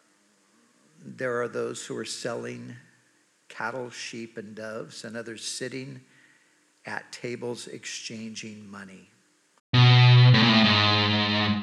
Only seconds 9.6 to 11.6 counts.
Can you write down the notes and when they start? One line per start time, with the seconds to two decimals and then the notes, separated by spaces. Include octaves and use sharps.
9.74 B2
10.34 A2
10.43 A#2
10.49 A2
10.64 G#2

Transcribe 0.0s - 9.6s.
there are those who are selling cattle, sheep, and doves, and others sitting at tables exchanging money.